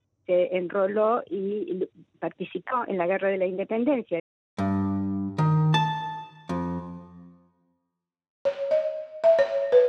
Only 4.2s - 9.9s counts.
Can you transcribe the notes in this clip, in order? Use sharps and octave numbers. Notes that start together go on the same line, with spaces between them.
G2
D#3
A5
F2
C#5
D#5
E5
C#5
B4